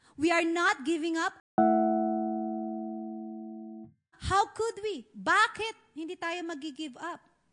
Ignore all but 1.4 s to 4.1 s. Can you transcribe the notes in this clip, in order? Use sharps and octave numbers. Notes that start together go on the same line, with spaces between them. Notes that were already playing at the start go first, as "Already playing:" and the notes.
A3 E4 E5 F#5